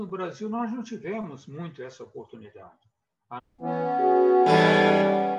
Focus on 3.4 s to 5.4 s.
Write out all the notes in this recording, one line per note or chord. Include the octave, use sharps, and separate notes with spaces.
E3 B3 C#4
F#4 G#4
G#2 B2 E3 G3 A4